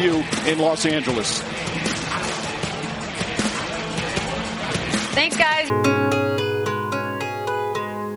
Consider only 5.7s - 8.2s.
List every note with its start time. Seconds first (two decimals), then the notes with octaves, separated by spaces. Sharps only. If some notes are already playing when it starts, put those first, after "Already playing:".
Already playing: G#2 B2 G#3
5.84 C#4
6.12 G#4
6.38 B4
6.66 G#3
6.92 C#4
7.21 G#4
7.47 B4
7.75 G#3